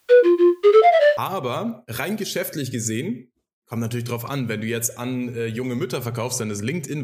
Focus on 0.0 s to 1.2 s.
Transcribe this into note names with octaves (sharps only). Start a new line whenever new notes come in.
B4
F4
F4
G#4
A4
F5
E5
D5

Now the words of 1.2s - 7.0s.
Aber rein geschäftlich gesehen, kommt natürlich drauf an, wenn du jetzt an äh, junge Mütter verkaufst, dann ist LinkedIn